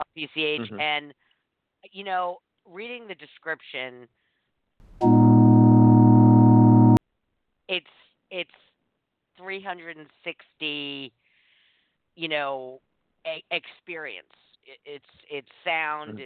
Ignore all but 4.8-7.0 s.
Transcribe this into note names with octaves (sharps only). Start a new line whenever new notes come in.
A#2 G#3 B3 D#4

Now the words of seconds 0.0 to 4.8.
PCH, Mhm. and you know, reading the description,